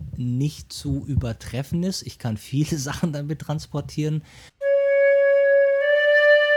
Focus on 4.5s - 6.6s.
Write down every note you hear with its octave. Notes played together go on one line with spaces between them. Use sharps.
C#5
D5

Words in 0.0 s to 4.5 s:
nicht zu übertreffen ist. Ich kann viele Sachen damit transportieren